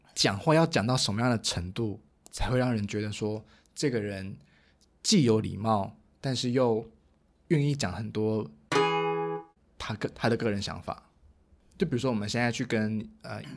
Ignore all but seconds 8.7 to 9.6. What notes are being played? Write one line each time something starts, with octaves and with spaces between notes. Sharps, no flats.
E3 G#4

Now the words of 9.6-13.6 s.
他个他的个人想法，就比如说我们现在去跟呃